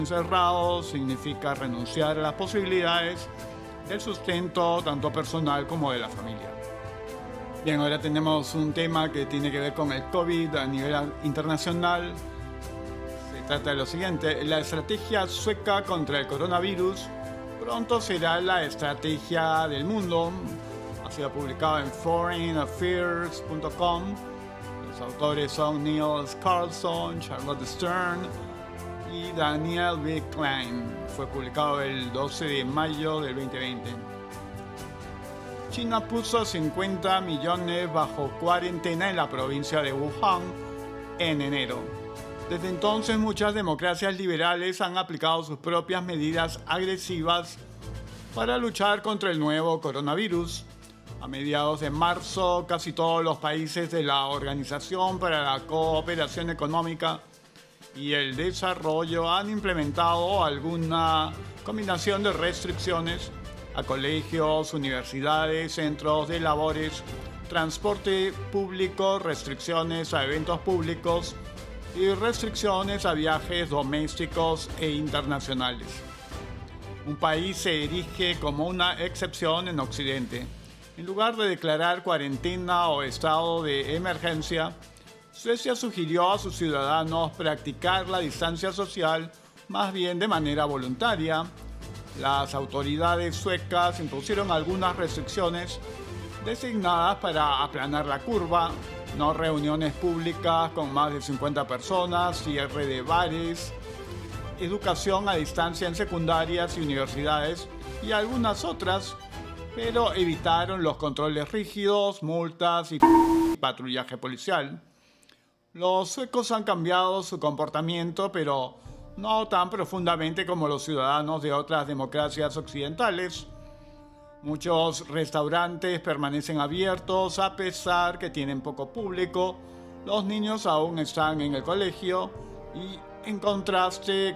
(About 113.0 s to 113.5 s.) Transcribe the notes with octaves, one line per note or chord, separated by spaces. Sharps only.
E4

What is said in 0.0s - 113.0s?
encerrado significa renunciar a las posibilidades del sustento tanto personal como de la familia. Bien, ahora tenemos un tema que tiene que ver con el COVID a nivel internacional. Se trata de lo siguiente, la estrategia sueca contra el coronavirus pronto será la estrategia del mundo. Ha sido publicado en foreignaffairs.com. Los autores son Niels Carlson, Charlotte Stern Daniel B. Klein. Fue publicado el 12 de mayo del 2020. China puso 50 millones bajo cuarentena en la provincia de Wuhan en enero. Desde entonces muchas democracias liberales han aplicado sus propias medidas agresivas para luchar contra el nuevo coronavirus. A mediados de marzo, casi todos los países de la Organización para la Cooperación Económica y el Desarrollo han implementado alguna combinación de restricciones a colegios, universidades, centros de labores, transporte público, restricciones a eventos públicos y restricciones a viajes domésticos e internacionales. Un país se erige como una excepción en Occidente. En lugar de declarar cuarentena o estado de emergencia, Suecia sugirió a sus ciudadanos practicar la distancia social más bien de manera voluntaria las autoridades suecas impusieron algunas restricciones designadas para aplanar la curva, no reuniones públicas con más de 50 personas, cierre de bares, educación a distancia en secundarias y universidades y algunas otras, pero evitaron los controles rígidos, multas y